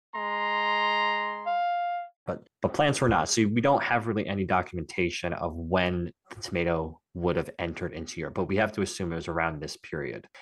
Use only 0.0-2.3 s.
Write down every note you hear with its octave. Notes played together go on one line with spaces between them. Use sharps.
G#3 A#5 C6
F5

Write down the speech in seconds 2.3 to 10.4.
But but plants were not. So we don't have really any documentation of when the tomato would have entered into Europe. But we have to assume it was around this period.